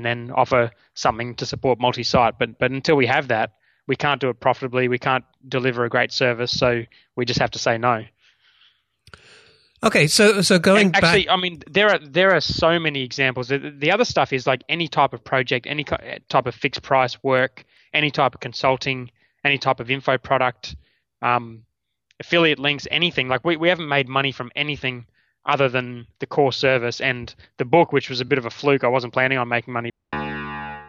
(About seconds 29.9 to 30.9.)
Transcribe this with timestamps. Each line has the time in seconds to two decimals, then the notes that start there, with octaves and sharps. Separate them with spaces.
30.13 D2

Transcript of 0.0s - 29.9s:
then offer something to support multi-site. But but until we have that, we can't do it profitably. We can't deliver a great service, so we just have to say no. Okay, so so going and actually, back, I mean, there are there are so many examples. The, the other stuff is like any type of project, any type of fixed price work, any type of consulting, any type of info product. Um, affiliate links, anything. Like we, we haven't made money from anything other than the core service and the book, which was a bit of a fluke. I wasn't planning on making money